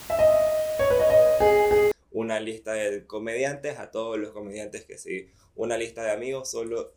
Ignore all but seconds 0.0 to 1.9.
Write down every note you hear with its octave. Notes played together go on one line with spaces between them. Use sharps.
E5
D#5
C#5
B4
D#5
D#5
G#4
G#4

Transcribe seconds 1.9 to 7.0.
Una lista de comediantes a todos los comediantes que seguís. Una lista de amigos solo.